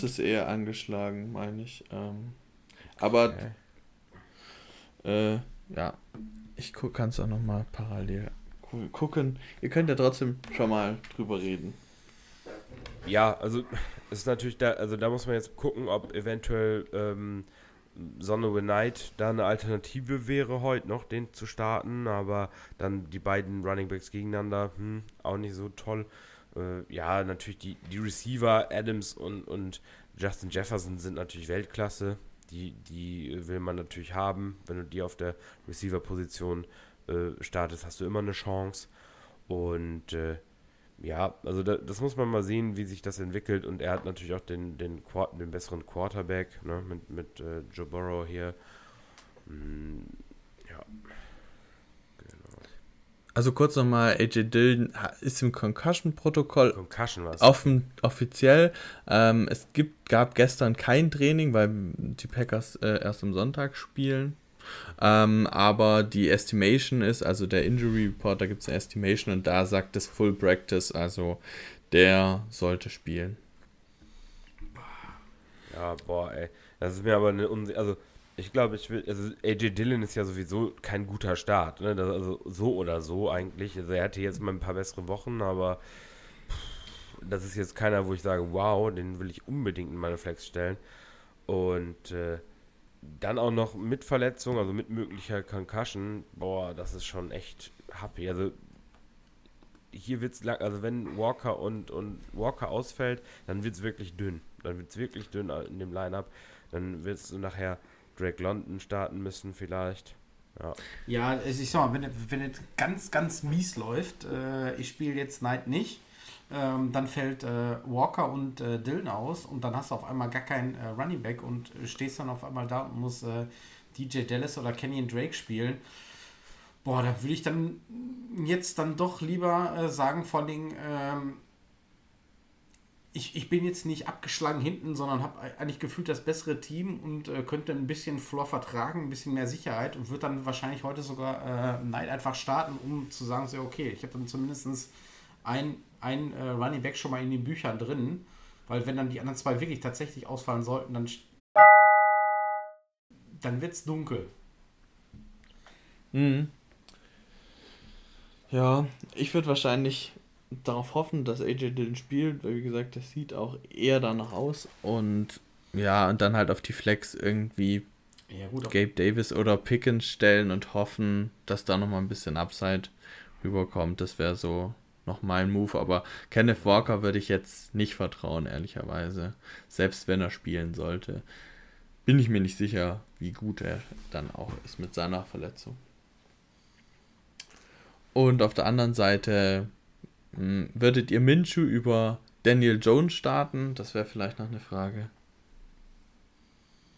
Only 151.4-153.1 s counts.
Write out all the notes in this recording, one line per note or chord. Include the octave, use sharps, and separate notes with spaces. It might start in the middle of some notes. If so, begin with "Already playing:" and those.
D#5 G#5 D#6 F#6 B6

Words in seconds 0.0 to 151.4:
ist eher angeschlagen, meine ich. Ähm, aber okay. äh, ja, ich kann es auch nochmal parallel gucken. Ihr könnt ja trotzdem schon mal drüber reden. ja, also ist natürlich da, also da muss man jetzt gucken, ob eventuell ähm, Sonne Knight da eine Alternative wäre heute noch, den zu starten, aber dann die beiden Running Backs gegeneinander, hm, auch nicht so toll. Äh, ja, natürlich die, die Receiver, Adams und, und Justin Jefferson sind natürlich Weltklasse. Die, die will man natürlich haben. Wenn du die auf der Receiver-Position äh, startest, hast du immer eine Chance. Und äh, ja, also da, das muss man mal sehen, wie sich das entwickelt. Und er hat natürlich auch den, den, den besseren Quarterback ne, mit, mit äh, Joe Burrow hier. Mm, ja. Genau. Also kurz nochmal, AJ Dillon ist im Concussion-Protokoll Concussion offen, offiziell. Ähm, es gibt, gab gestern kein Training, weil die Packers äh, erst am Sonntag spielen. Ähm, aber die Estimation ist, also der Injury Report, da gibt es eine Estimation und da sagt es Full Practice, also der sollte spielen. Ja, boah, ey. Das ist mir aber eine Unsicherheit. Also, ich glaube, ich will. Also, AJ Dillon ist ja sowieso kein guter Start. Ne? Das, also, so oder so eigentlich. Also, er hatte jetzt mal ein paar bessere Wochen, aber das ist jetzt keiner, wo ich sage, wow, den will ich unbedingt in meine Flex stellen. Und äh, dann auch noch mit Verletzung, also mit möglicher Concussion, boah, das ist schon echt happy. Also hier wird es lang, also wenn Walker und, und Walker ausfällt, dann wird es wirklich dünn. Dann wird es wirklich dünn in dem Lineup. Dann wirst du nachher Drake London starten müssen, vielleicht. Ja, ja ich sag mal, wenn, wenn es ganz, ganz mies läuft, äh, ich spiele jetzt Night nicht, ähm, dann fällt äh, Walker und äh, Dylan aus und dann hast du auf einmal gar keinen äh, Running Back und stehst dann auf einmal da und musst äh, DJ Dallas oder Kenyon Drake spielen. Boah, da würde ich dann jetzt dann doch lieber äh, sagen, vor allem, ähm, ich, ich bin jetzt nicht abgeschlagen hinten, sondern habe eigentlich gefühlt das bessere Team und äh, könnte ein bisschen Floor vertragen, ein bisschen mehr Sicherheit und würde dann wahrscheinlich heute sogar äh, Night einfach starten, um zu sagen, so, okay, ich habe dann zumindest ein ein äh, Running Back schon mal in den Büchern drin, weil wenn dann die anderen zwei wirklich tatsächlich ausfallen sollten, dann,